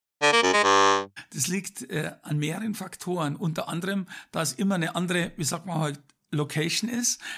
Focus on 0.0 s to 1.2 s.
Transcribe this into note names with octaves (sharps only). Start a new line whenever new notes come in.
D3
A#3
F#2
G#3
G2